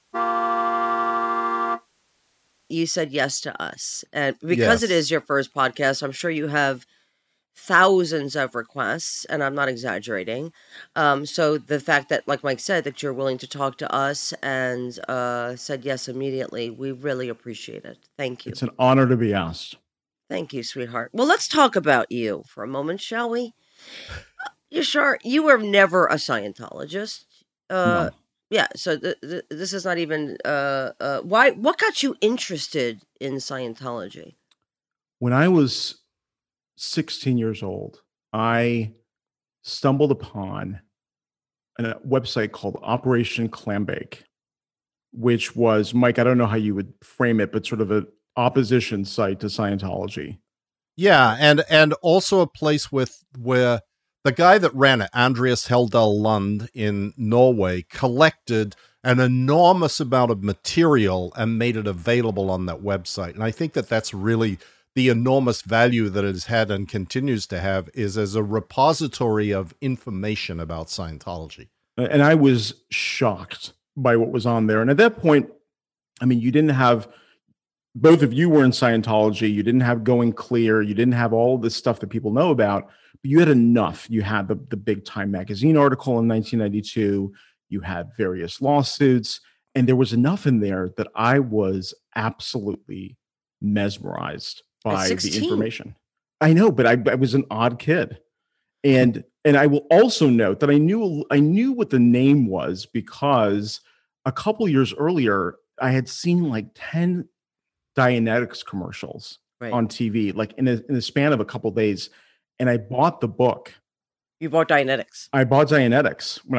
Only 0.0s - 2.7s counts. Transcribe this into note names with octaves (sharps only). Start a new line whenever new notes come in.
A#3 F4 G4